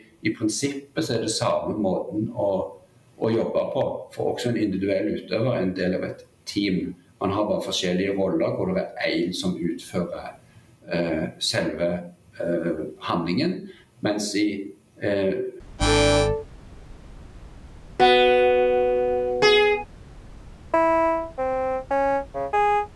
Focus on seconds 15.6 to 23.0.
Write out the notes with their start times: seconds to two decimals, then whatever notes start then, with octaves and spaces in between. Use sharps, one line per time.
15.81 G#1 E3 D4 A4 D5 G5
18.00 B3 F#4 F#5
19.42 G#4
20.74 E4
21.38 C4
21.91 C#4
22.35 C#3
22.53 G#4